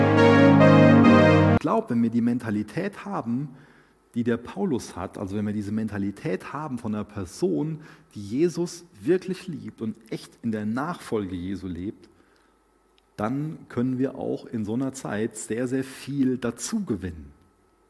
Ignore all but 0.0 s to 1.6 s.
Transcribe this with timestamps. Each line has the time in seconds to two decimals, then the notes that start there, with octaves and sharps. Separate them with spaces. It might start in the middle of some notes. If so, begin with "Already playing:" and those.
Already playing: G#2 D#3 A#3 C#4
0.17 A#4 C#5
0.60 C5 D#5
1.03 G2 D#3 A#3 C5 D#5